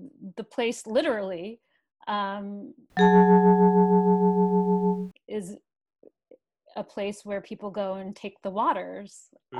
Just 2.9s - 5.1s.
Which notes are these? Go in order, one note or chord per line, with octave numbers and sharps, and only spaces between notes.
F#3 G#4 A5